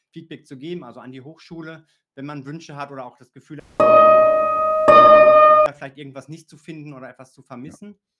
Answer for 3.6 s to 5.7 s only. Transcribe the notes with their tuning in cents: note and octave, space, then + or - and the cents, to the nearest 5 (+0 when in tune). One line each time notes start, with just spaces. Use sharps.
D#5 +10
D#5 -30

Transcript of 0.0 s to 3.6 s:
Feedback zu geben, also an die Hochschule, wenn man Wünsche hat oder auch das Gefühl